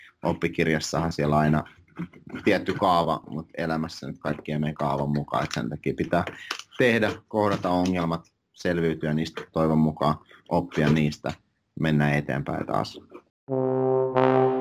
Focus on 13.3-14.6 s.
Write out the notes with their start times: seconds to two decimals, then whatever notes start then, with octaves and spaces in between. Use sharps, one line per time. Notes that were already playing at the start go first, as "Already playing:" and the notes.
13.50 C3
14.14 C3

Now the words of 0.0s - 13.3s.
oppikirjassahan siellä aina tietty kaava, mutta elämässä nyt kaikki ei mene kaavan mukaan, että sen takia pitää tehdä, kohdata ongelmat, selviytyä niistä toivon mukaan, oppia niistä, mennä eteenpäin taas.